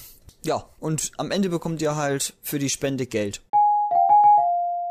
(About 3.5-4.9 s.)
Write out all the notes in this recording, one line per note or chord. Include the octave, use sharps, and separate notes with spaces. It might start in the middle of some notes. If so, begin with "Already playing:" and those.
G#5
F5
G5
G#5
G#5
F5